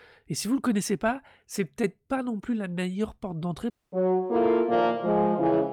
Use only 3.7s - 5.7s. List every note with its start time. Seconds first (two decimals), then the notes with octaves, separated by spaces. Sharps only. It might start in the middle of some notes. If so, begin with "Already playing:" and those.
3.93 F#3
4.30 A#3 E4 F4 A4
4.69 A#2 D#3 F3 A#3
5.03 F3 G#3
5.39 C#3 E3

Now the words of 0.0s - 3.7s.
Et si vous le connaissez pas, c'est peut-être pas non plus la meilleure porte d'entrée